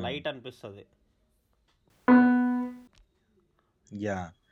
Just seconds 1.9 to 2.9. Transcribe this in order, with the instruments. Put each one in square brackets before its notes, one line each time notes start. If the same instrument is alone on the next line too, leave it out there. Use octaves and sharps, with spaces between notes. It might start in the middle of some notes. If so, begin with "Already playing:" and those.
[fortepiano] B3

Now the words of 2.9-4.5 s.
Yeah